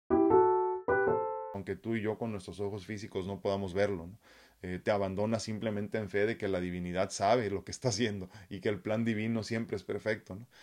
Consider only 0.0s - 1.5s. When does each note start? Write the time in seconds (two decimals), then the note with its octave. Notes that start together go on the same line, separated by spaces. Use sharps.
0.10 E4 G4
0.30 F#4 A4
0.88 G4 B4
1.07 A4 C5